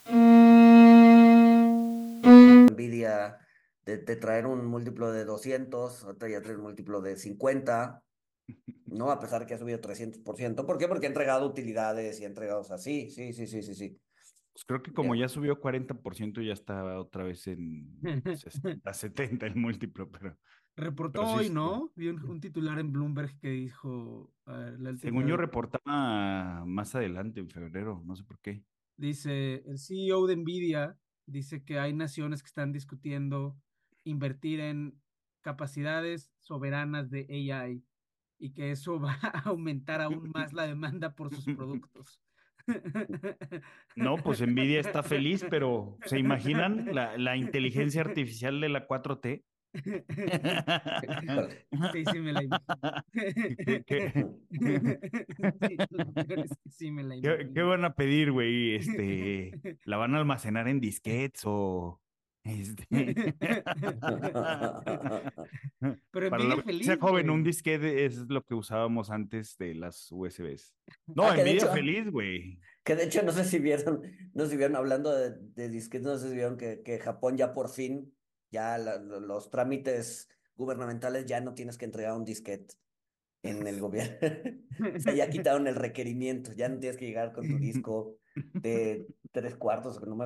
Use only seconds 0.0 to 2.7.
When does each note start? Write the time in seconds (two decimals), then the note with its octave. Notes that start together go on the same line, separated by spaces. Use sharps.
0.11 A#3
2.24 B3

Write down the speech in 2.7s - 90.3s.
Nvidia, de, de traer un múltiplo de 200, ahorita ya trae un múltiplo de 50, ¿no? A pesar que ha subido 300%, ¿por qué? Porque ha entregado utilidades y ha entregado, o sea, sí, sí, sí, sí, sí, sí. Pues creo que como Ya. subió 40%, ya está otra vez en 60, 70 el múltiplo, pero Reportó Pero sí hoy. ¿no? Vi un, un titular en Bloomberg que dijo, a ver, la- según yo reportaba más adelante, en febrero, no sé por qué. dice, el CEO de Nvidia dice que hay naciones que están discutiendo invertir en capacidades soberanas de AI y que eso va a aumentar aún más la demanda por sus productos. No, pues Nvidia está feliz, pero ¿se imaginan la, la inteligencia artificial de la 4T? Híjole. Sí, sí me la imagino. ¿Qué, qué- Sí, me la qué- qué van a pedir, güey? Este, ¿la van a almacenar en disquetes o este? Pero Para la feliz, joven, un disquete es lo que usábamos antes de las USBs. No, Ah, que de Nvidia hecho- feliz, güey. Que de hecho, no sé si vieron, no sé si vieron, hablando de, de disquetes, no sé si vieron que, que Japón ya por fin, ya la- los trámites gubernamentales ya no tienes que entregar un disquete en el gobierno. O sea, ya quitaron el requerimiento, ya no tienes que llegar con tu disco de tres cuartos, que no me